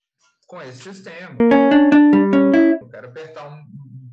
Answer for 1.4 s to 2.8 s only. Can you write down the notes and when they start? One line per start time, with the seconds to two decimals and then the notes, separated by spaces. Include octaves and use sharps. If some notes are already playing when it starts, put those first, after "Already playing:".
Already playing: A#3
1.51 C#4
1.71 D4
1.92 D4
2.13 G3
2.33 C#4
2.54 E4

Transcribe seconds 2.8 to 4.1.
Eu quero apertar um.